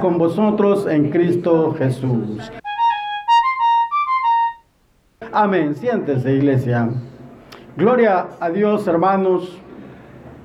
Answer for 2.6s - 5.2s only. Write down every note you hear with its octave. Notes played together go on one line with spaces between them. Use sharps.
G#5
A#5
G#5
A#5
C6
A#5
D6
C6
A#5